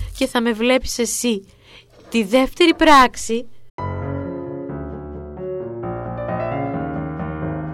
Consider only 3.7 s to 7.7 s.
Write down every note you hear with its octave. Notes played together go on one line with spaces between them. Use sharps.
F#1 B5
C#3
F3
C#3
D2
D2
D2
F#3
A#2
A#1
A#1
D5
A#1 D#5
E5
C#3 F5
D#2
D#2
D#2
G#1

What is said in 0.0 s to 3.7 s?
και θα με βλέπεις εσύ. Τη δεύτερη πράξη